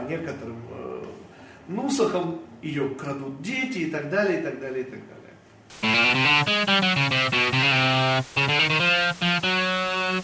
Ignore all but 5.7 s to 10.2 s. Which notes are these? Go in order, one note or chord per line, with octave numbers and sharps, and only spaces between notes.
A2
A#2
B2
C3
D3
G#3
G3
F#3
C#3
C3
B2
C3
C#3
C3
C#3
D3
D#3
D#3
F3
F3
F#3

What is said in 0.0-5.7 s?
некоторым э, нусахам, ее крадут дети и так далее, и так далее, и так далее.